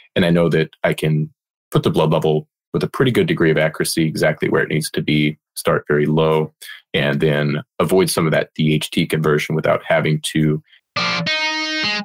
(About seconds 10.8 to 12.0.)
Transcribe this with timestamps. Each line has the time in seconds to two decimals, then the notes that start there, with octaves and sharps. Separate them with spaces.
10.97 F3 D4
11.27 D#4
11.83 G#3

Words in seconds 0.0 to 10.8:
And I know that I can put the blood level with a pretty good degree of accuracy exactly where it needs to be, start very low, and then avoid some of that DHT conversion without having to